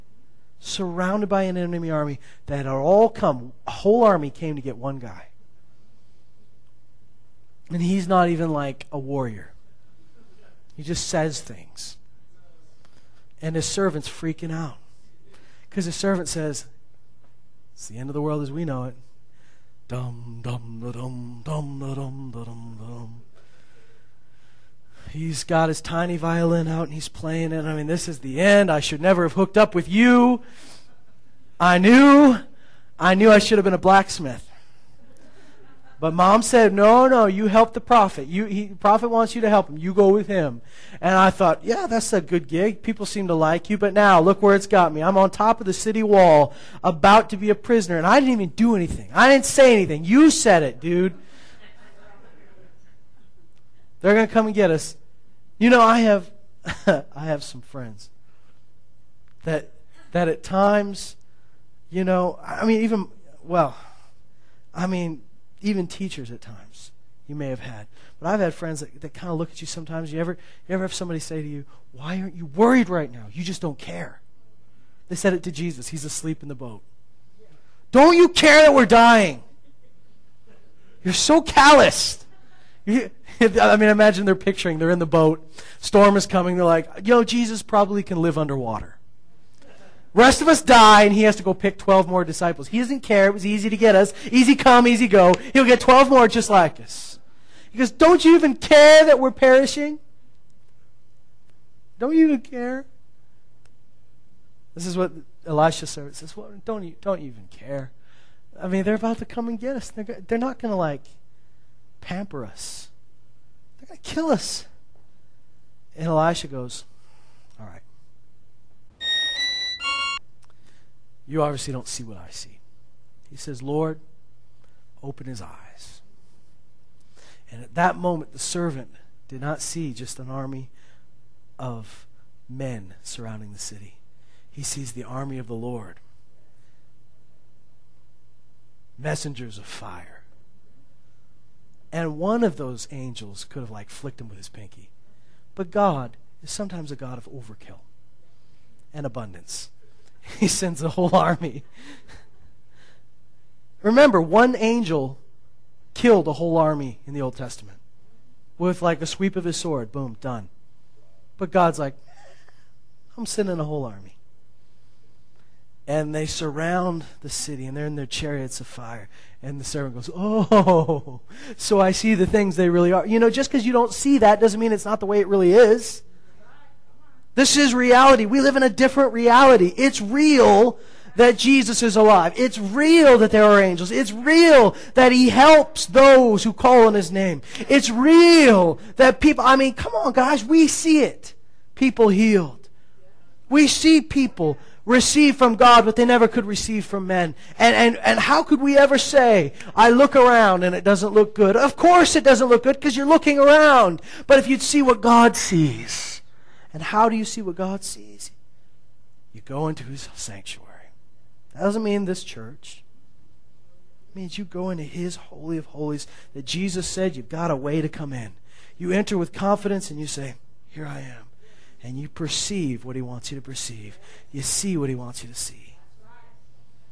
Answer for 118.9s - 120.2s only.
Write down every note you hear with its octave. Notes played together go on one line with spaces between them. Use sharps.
A#6
B6
C#6 F6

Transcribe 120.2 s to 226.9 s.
You obviously don't see what I see. He says, Lord, open his eyes. And at that moment, the servant did not see just an army of men surrounding the city. He sees the army of the Lord, messengers of fire and one of those angels could have like flicked him with his pinky. But God is sometimes a God of overkill and abundance. He sends a whole army. Remember, one angel killed a whole army in the Old Testament with like a sweep of his sword. Boom, done. But God's like, I'm sending a whole army and they surround the city and they're in their chariots of fire. And the servant goes oh so i see the things they really are. You know just because you don't see that doesn't mean it's not the way it really is. This is reality. We live in a different reality. It's real that jesus is alive. It's real that there are angels. It's real that he helps those who call on his name. It's real that people i mean come on guys we see it. People healed. We see people receive from God what they never could receive from men. And, and, and how could we ever say, I look around and it doesn't look good? Of course it doesn't look good because you're looking around. But if you'd see what God sees, and how do you see what God sees? You go into his sanctuary. That doesn't mean this church. It means you go into his holy of holies that Jesus said you've got a way to come in. You enter with confidence and you say, Here I am and you perceive what he wants you to perceive. You see what he wants you to see.